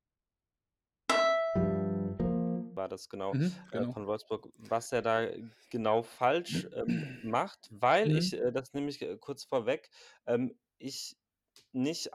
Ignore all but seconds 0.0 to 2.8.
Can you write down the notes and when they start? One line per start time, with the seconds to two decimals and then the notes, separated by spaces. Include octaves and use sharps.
1.09 E5
1.55 G2 F3 G3
2.20 F3 A#3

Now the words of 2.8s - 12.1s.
war das genau, mhm, äh, genau. Äh, von Wolfsburg, was er da genau falsch ähm, macht, weil mhm. ich, äh, das nehme ich äh, kurz vorweg, ähm, ich nicht,